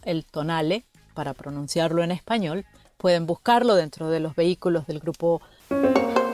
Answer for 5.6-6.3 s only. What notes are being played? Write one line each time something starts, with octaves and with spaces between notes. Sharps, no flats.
C#4
C4
A#3 C#5
C5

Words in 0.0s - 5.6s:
el Tonale, para pronunciarlo en español. Pueden buscarlo dentro de los vehículos del grupo